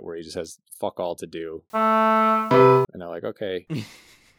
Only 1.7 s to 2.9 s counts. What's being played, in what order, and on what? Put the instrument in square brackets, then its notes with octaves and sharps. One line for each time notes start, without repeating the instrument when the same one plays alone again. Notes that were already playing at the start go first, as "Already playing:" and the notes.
[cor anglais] A3
[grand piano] C3 [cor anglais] B4